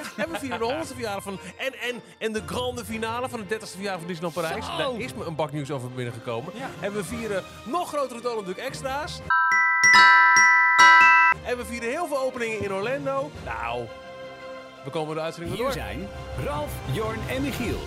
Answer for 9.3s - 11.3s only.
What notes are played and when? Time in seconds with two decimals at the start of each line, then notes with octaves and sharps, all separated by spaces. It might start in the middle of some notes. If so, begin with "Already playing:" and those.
Already playing: B5 E6 G6
9.52 B6
9.84 B6
9.94 B5 E6 G6 A6
10.36 B6
10.79 B5 E6 G6 B6
11.01 E7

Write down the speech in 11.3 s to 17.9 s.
En we vieren heel veel openingen in Orlando. Nou, we komen de uitzending weer Hier door. zijn Ralf, Jorn en Michiel.